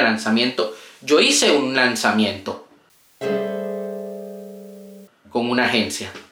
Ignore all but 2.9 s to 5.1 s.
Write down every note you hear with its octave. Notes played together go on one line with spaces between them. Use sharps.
G3 G#4 A4 C5 E5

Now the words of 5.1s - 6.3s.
con una agencia